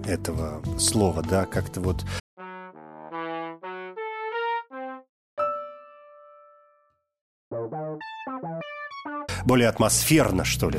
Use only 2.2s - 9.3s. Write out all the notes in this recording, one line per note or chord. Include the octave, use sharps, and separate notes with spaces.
F#3
D#2
E3
F#3
A4
A#4
C4
D5 E6
A#2
D#3
A5
C4
E3
D5
C#6
D4